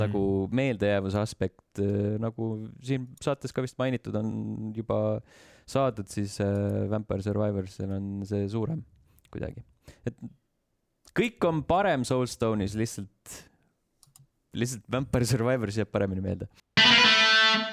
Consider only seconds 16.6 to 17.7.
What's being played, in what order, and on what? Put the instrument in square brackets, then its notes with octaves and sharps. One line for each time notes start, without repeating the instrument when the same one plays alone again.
[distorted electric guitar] A3
B3
A#3
B4
A3